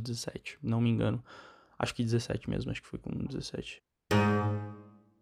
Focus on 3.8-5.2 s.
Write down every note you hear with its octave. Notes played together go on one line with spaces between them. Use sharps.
G#2